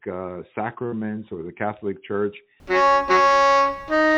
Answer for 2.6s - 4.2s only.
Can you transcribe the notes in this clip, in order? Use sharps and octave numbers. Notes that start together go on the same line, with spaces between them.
F#3 C#4
F#3 C#4
D#4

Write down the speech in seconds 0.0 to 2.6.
uh, sacraments or the Catholic Church.